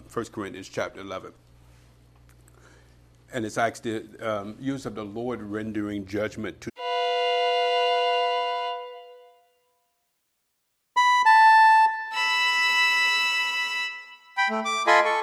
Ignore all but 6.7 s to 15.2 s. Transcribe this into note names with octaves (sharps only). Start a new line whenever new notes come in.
B4 F5
B5
A5
B5 E6
G5 B5
A3
D6
F4 A4 D#5 G#5 B5 C6
A4 C#6